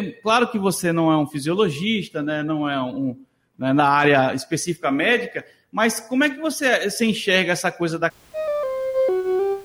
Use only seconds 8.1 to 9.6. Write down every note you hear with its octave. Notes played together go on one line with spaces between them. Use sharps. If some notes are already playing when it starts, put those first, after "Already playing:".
D#5
D5
C5
C5
F#4
F#4
G4